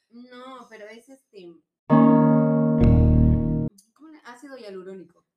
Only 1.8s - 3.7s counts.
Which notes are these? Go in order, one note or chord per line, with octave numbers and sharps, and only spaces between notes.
D#3 A#3 C#4
D#1 G#1 A#2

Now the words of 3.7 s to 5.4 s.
¿Cómo le? Ácido hialurónico.